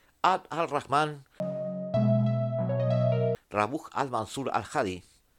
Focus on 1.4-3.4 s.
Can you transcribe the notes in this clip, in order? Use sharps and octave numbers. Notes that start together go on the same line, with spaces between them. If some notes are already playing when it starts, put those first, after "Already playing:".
Already playing: C#3 F#3 D#5
B2 G#3 E5
E5
B2 F#3
C#5
D#5
E5
E5
A#4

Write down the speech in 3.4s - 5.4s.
Rabuh al-Mansur al-Hadi,